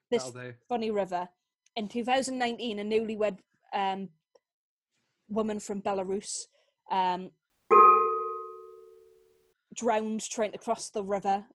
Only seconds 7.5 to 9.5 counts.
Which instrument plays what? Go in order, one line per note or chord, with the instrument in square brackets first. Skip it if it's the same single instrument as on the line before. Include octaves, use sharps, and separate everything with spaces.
[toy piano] F#4 A4 A#4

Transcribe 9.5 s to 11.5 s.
drowned trying to cross the river.